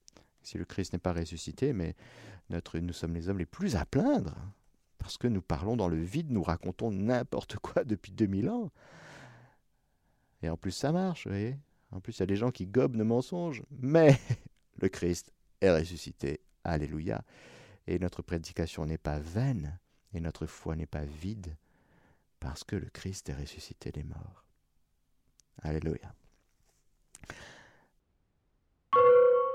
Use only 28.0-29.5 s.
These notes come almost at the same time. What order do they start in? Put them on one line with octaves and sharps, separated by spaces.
C#6 B4 C5